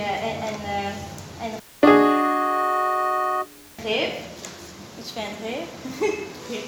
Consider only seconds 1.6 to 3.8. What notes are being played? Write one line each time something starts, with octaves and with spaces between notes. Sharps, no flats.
D4 F#4 G#4 D#5